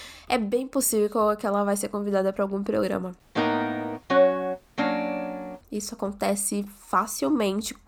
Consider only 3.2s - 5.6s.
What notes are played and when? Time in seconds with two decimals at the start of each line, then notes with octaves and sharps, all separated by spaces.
3.35 A2 A#3 B3 D#4 A#4 A#5
4.10 F#3 C#4 F#4 C#5
4.78 F#3 A#3 C#4 D4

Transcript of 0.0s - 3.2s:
É bem possível que ela vai ser convidada para algum programa.